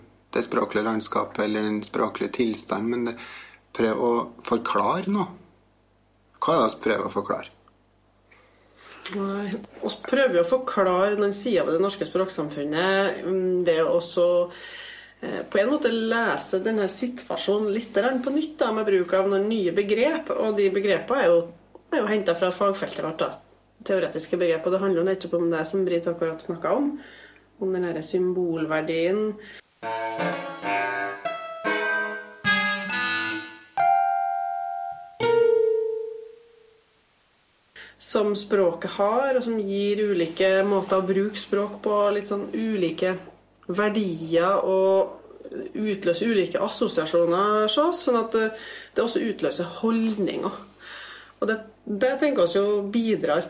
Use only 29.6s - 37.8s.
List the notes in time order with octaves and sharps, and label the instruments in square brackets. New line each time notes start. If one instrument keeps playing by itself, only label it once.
[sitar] A2
F2 E3 D4
C#4
G2 B2
E5
G#3 D#4 B4
[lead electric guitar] G3 [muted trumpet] G#4
[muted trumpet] B3 [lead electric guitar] E4 A5
[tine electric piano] F5 G5
[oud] A4 A#4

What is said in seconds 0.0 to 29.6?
det språklige landskapet eller den språklige tilstanden, men prøve å forklare noe. Hva er det vi prøver å forklare? Nei, Vi prøver å forklare den sida ved det norske språksamfunnet Det er også eh, på en måte lese denne situasjonen litt på nytt da, med bruk av noen nye begrep. Og de begrepene er jo, er jo henta fra fagfeltet vårt. da, Teoretiske begrep. Og det handler jo nettopp om det som Britt akkurat snakka om. Om den symbolverdien